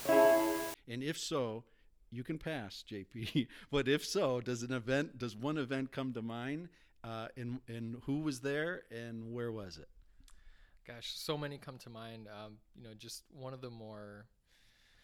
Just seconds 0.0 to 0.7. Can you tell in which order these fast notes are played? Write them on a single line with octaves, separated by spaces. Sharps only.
C#5 E4 G#4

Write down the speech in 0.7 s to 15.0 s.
And if so, you can pass, JP. but if so, does an event, does one event come to mind? Uh, and and who was there and where was it? Gosh, so many come to mind. Um, you know, just one of the more